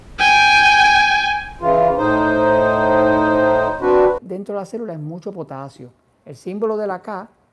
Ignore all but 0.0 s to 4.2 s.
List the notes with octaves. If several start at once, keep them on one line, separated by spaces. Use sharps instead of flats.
G5 G#5
C#3 E3 F4
A2 D#4 C5
C4 D4 F#4 B4